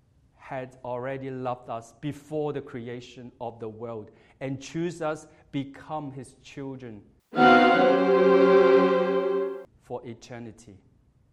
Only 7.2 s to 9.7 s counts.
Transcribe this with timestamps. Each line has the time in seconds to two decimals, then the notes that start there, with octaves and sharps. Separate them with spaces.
7.37 D#3 B3 C4 F#4 F5 F#5
7.78 F#3 C#4 G4 C5